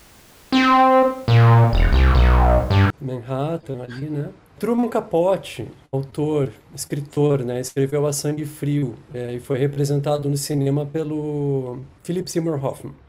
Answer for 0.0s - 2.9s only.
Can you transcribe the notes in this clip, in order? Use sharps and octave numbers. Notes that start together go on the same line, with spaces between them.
C4
A#2
E1
C2
B1
G2